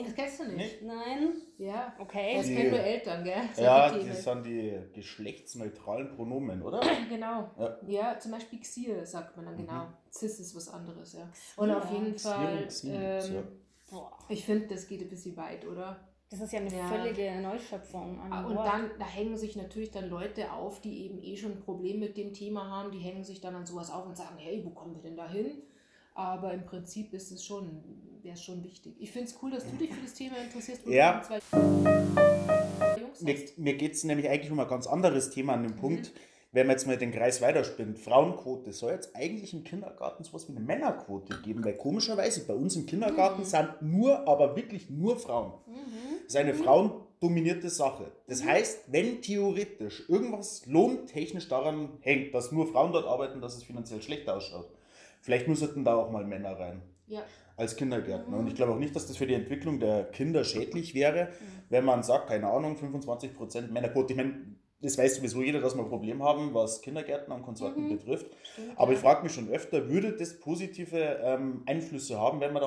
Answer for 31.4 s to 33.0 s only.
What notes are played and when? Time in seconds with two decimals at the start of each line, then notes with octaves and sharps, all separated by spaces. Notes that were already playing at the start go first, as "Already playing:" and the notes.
31.53 G2 D3 F3 D#5
31.85 D#5
32.17 D5
32.49 D#5
32.81 D#5